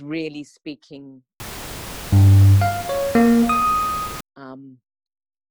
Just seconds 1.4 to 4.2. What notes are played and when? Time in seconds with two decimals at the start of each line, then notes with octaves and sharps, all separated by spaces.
2.12 G2
2.61 F5
2.89 C#5
3.15 A#3
3.49 D#6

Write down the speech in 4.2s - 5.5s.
um,